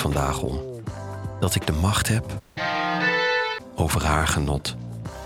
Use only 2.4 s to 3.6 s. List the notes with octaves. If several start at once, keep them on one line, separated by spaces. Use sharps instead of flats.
D#3 F3
A4 B4 A5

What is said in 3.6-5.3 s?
over haar genot.